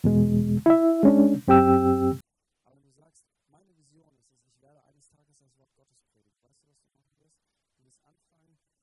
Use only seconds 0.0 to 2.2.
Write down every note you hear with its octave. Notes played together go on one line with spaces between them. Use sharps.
E2 B2 G#3
E4 E5
G#3 C#4 D4
F#2 C4 G4 G5 E6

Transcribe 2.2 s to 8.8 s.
Aber wenn du sagst, meine Vision ist es, ich werde eines Tages das Wort Gottes predigen, weißt du, was du machen wirst? Du wirst anfangen,